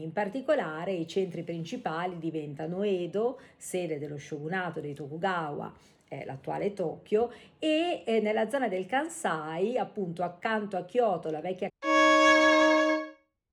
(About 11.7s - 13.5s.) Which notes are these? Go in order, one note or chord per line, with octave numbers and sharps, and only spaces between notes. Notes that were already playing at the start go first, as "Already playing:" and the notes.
D#4 C#5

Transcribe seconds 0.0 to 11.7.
In particolare i centri principali diventano Edo, sede dello shogunato dei Tokugawa, eh, l'attuale Tokyo, e eh, nella zona del Kansai, appunto accanto a Kyoto, la vecchia